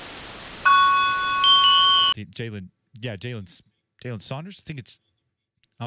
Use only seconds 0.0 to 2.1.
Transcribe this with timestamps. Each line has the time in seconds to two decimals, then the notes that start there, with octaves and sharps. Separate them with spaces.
0.65 C#6 F#6
1.44 G7
1.64 F#7